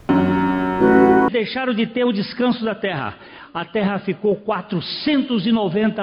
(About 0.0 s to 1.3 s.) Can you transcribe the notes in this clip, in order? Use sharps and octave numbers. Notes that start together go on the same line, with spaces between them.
F#2
A1 F#4 B4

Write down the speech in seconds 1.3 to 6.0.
deixaram de ter o descanso da terra. A terra ficou 490